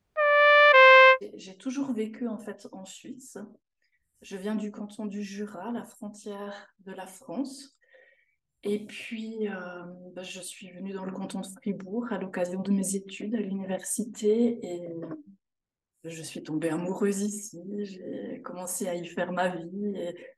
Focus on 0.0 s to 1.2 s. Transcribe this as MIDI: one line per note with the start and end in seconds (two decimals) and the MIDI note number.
0.19 0.72 74
0.73 1.12 72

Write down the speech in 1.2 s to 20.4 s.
J'ai toujours vécu en fait en Suisse. Je viens du canton du Jura, la frontière de la France. Et puis, euh, bah, je suis venue dans le canton de Fribourg à l'occasion de mes études à l'université et je suis tombée amoureuse ici, j'ai commencé à y faire ma vie et,